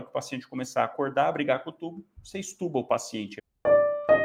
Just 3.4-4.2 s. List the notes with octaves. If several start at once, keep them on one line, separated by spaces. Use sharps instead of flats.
D5
D#5